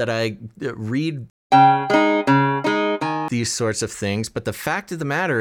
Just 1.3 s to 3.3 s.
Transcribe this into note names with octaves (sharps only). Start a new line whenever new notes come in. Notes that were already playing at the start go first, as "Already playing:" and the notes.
C#3 G5
G#3 D#4
C#3
G#3 D#4
D#3 G#5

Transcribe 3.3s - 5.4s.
these sorts of things. But the fact of the matter